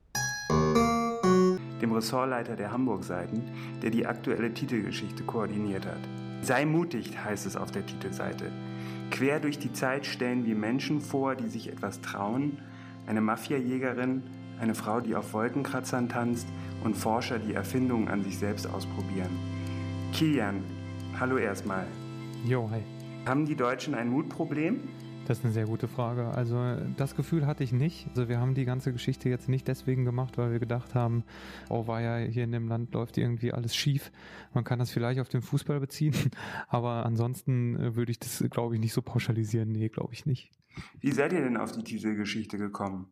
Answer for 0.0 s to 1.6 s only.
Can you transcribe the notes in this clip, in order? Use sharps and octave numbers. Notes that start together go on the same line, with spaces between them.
G#5
D#2
A#3
F#3